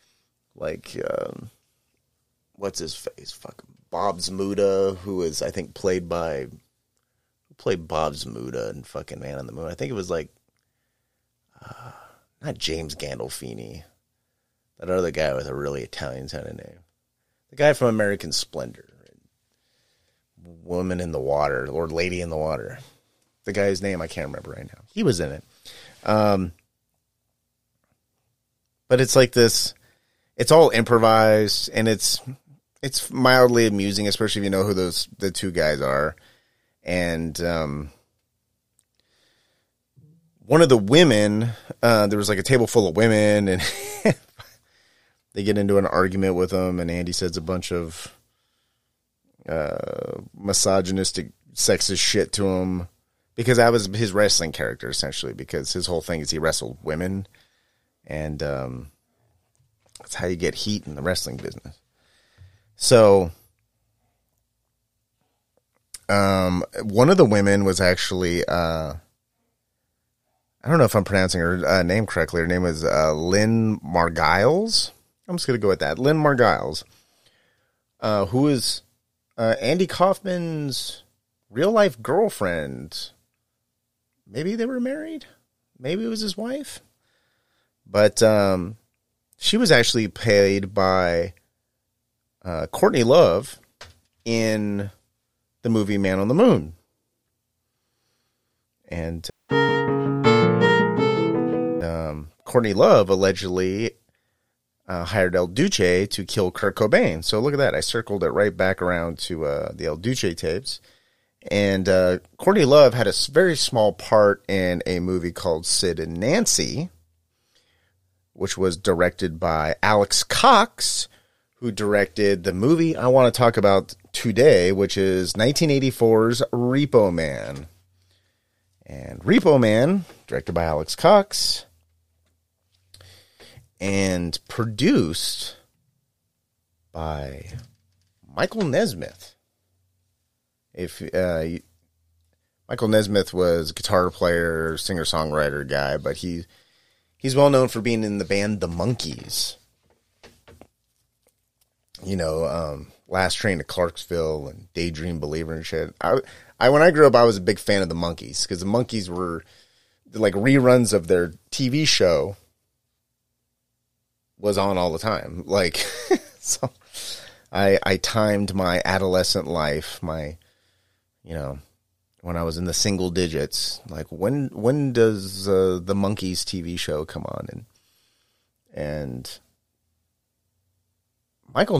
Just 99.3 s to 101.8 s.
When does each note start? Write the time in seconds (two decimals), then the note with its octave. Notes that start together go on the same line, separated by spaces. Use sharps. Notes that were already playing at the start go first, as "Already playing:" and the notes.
99.51 C#3 A#4
99.69 C#3
99.88 C#3
100.06 C#3
100.24 A#2 A4
100.42 F3
100.61 G#3 A#4
100.79 G#3
100.97 C3 A4
101.17 E3
101.35 B3
101.53 B3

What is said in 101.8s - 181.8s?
um, Courtney Love allegedly uh, hired El Duce to kill Kurt Cobain. So look at that. I circled it right back around to uh, the El Duce tapes. And uh, Courtney Love had a very small part in a movie called Sid and Nancy, which was directed by Alex Cox, who directed the movie I want to talk about today, which is 1984's Repo Man. And Repo Man, directed by Alex Cox, and produced by Michael Nesmith. If uh, Michael Nesmith was a guitar player, singer songwriter guy, but he he's well known for being in the band The Monkees. You know, um, Last Train to Clarksville and Daydream Believer and shit. I, I when I grew up, I was a big fan of the Monkees because the Monkees were like reruns of their TV show was on all the time. Like, so I I timed my adolescent life, my you know, when I was in the single digits. Like when when does uh, the Monkees TV show come on and and Michael